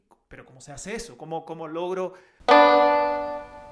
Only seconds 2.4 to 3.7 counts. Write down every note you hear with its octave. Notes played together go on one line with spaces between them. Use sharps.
B3 D4